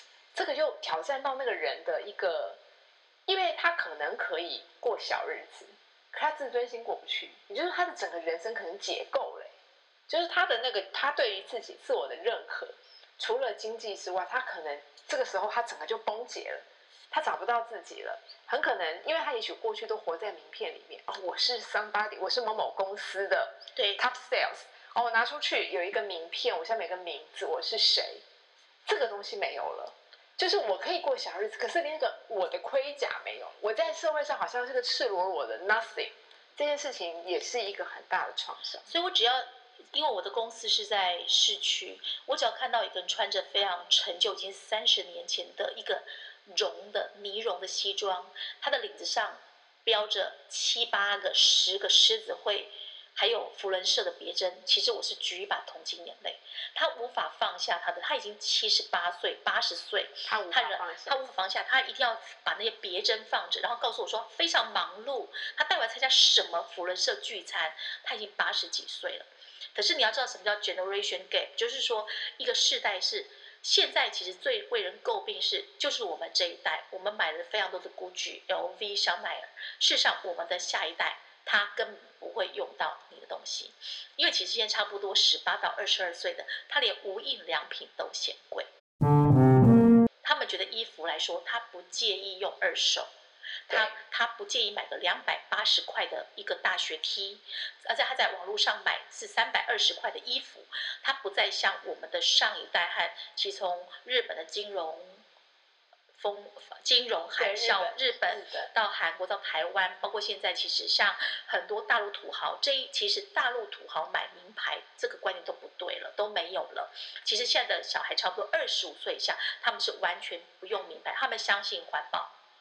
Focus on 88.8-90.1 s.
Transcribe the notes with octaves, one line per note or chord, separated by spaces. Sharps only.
D3
C3
A#3